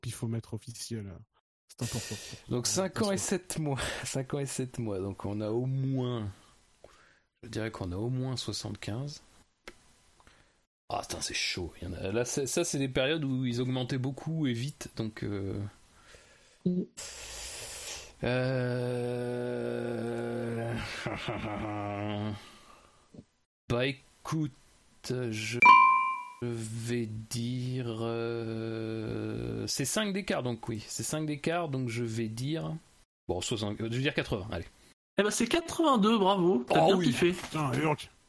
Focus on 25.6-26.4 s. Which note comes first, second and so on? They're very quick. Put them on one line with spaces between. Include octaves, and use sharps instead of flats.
D7 B5 C6